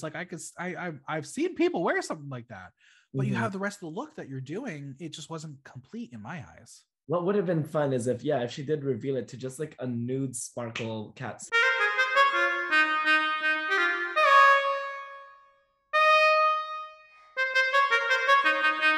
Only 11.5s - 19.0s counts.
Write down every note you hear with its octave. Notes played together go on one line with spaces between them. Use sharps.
A#4
C5
G#4
C5
C#5
F4
D#4
D#4
D#4
G4
F4
D#5
C#5
D#5
C5
C5
C#5
A#4
C5
C#5
D#4
D#4
D#4